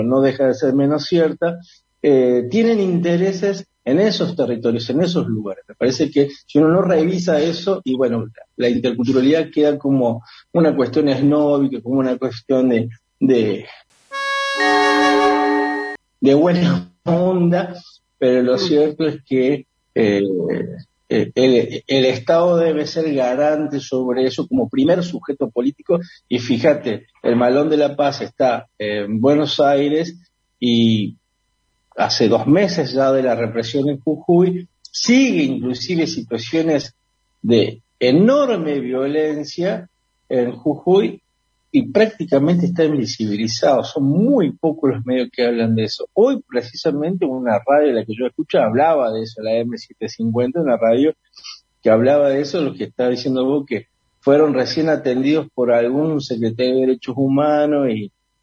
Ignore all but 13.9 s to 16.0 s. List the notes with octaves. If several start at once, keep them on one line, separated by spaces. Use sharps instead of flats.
C#5
D4 G#4 F#5 A#6